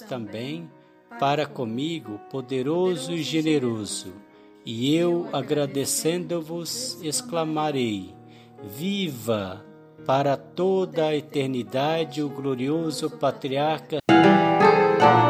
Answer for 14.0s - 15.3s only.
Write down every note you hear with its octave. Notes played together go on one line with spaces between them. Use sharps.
E3 F5 F#5
G3
G#4 A4 C5
A#2 D4 F#5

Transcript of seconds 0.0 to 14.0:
também para comigo poderoso e generoso, e eu, agradecendo-vos, exclamarei: Viva! para toda a eternidade o glorioso patriarca